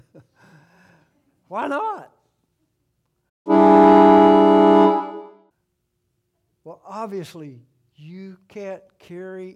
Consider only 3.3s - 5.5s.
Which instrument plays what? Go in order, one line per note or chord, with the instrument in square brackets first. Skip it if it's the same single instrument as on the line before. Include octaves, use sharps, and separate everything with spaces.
[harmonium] G3 D4 E4 G#4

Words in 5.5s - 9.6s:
Well, obviously, you can't carry